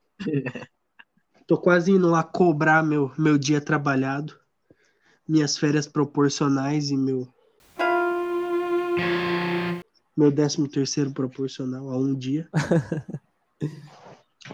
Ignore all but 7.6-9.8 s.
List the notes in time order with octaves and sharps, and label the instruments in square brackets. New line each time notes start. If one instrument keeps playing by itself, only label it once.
[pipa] E4 G#4 F5 [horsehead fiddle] F4
[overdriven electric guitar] F3 C#5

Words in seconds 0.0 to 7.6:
Tô quase indo lá cobrar meu, meu dia trabalhado, minhas férias proporcionais e meu,